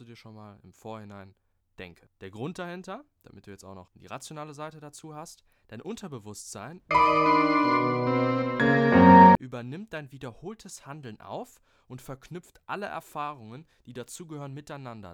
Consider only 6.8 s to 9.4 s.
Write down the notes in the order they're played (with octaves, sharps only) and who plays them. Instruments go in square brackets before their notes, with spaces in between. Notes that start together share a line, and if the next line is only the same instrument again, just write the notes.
[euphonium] D#3 [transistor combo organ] D5 D#5 [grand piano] B5 C7
[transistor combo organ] D4 C6
[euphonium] B2
[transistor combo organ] C4
[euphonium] C#3 [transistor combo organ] A#3 [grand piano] G#6
[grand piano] F#2 [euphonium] C4 [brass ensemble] A#5